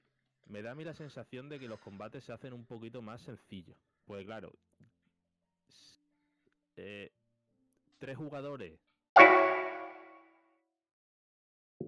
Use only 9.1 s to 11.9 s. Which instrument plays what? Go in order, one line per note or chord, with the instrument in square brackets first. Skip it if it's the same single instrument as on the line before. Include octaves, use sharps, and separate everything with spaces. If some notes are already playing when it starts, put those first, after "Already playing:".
[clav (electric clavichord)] E4 F#4 C#5 D5 F5 F#5